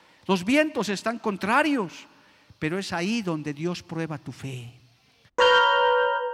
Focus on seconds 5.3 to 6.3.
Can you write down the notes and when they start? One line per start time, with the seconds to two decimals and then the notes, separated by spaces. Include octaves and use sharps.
5.38 B4 C#5 A#5 F6 G6